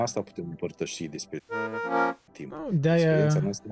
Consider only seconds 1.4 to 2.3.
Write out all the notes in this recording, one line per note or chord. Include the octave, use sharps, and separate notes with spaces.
A2 A#4
A#4
F3 A#3 C#4
A#4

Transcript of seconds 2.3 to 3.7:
timp. De-aia experiența noastră